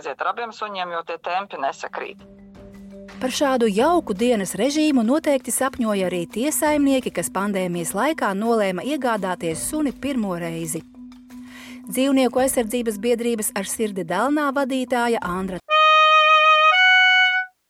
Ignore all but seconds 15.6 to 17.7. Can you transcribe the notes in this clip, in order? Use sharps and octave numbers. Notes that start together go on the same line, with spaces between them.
D#5
F#5